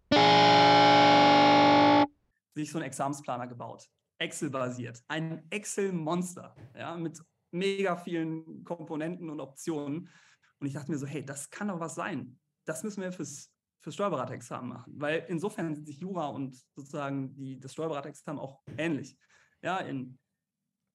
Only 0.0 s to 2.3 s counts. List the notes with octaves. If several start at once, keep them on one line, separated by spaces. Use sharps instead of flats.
D4 G#4